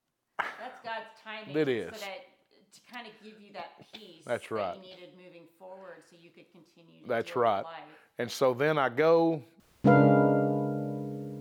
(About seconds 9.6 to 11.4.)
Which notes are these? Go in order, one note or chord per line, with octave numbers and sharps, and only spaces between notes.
C#3 G#3 D4 A#4 B4 F5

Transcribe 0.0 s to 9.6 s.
That's God's timing. It So that to kind of give you that peace That's that right. you needed moving forward, so you could continue. To That's right. Life. And so then I go,